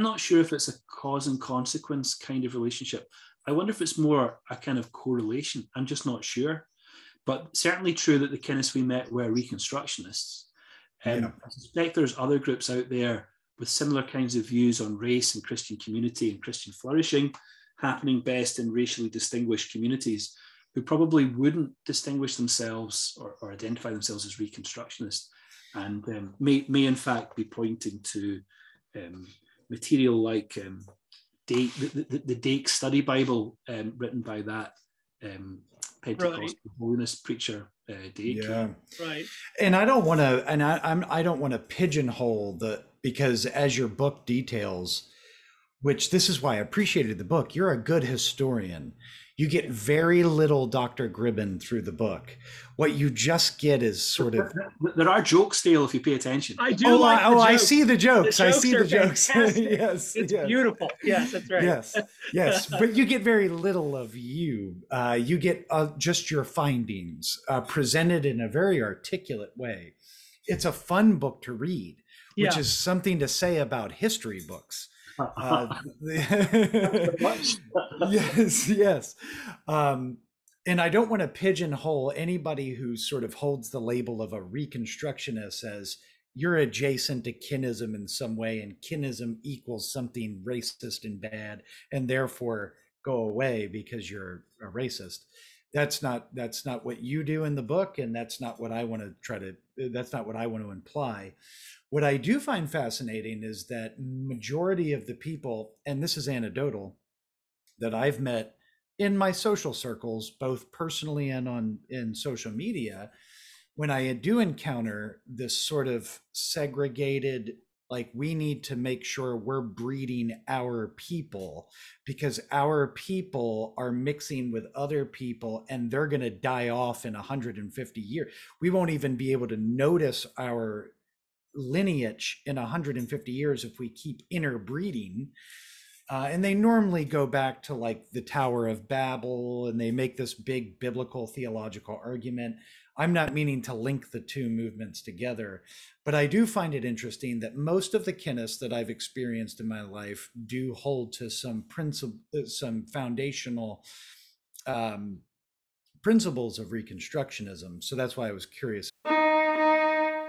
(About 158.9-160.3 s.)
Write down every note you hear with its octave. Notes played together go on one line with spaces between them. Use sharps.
D#4
D#4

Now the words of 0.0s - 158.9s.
not sure if it's a cause and consequence kind of relationship. I wonder if it's more a kind of correlation. I'm just not sure. But certainly true that the Kinists we met were Reconstructionists. Um, yeah. I suspect there's other groups out there with similar kinds of views on race and Christian community and Christian flourishing happening best in racially distinguished communities who probably wouldn't distinguish themselves or, or identify themselves as Reconstructionists and um, may, may in fact be pointing to um, material like um, Dake, the, the, the Dake Study Bible um, written by that um, Pentecostal right. holiness preacher uh, Dake. Yeah, right. And I don't want to, and I, I'm I don't want to pigeonhole the because as your book details, which this is why I appreciated the book. You're a good historian you get very little Dr. Gribben through the book. What you just get is sort of. There are jokes still if you pay attention. I do. Oh, like I, oh I see the jokes. The jokes I see the jokes. yes. It's yes. beautiful. Yes, that's right. Yes. Yes. but you get very little of you. Uh, you get uh, just your findings uh, presented in a very articulate way. It's a fun book to read, which yeah. is something to say about history books uh, yes, yes. Um, and I don't want to pigeonhole anybody who sort of holds the label of a reconstructionist as you're adjacent to kinism in some way, and kinism equals something racist and bad, and therefore go away because you're a racist. That's not that's not what you do in the book, and that's not what I want to try to. That's not what I want to imply. What I do find fascinating is that majority of the people, and this is anecdotal, that I've met in my social circles, both personally and on in social media, when I do encounter this sort of segregated, like we need to make sure we're breeding our people because our people are mixing with other people and they're going to die off in 150 years. We won't even be able to notice our lineage in 150 years if we keep interbreeding. Uh, and they normally go back to like the Tower of Babel and they make this big biblical theological argument. I'm not meaning to link the two movements together, but I do find it interesting that most of the kinists that I've experienced in my life do hold to some principle, some foundational um, principles of Reconstructionism. So that's why I was curious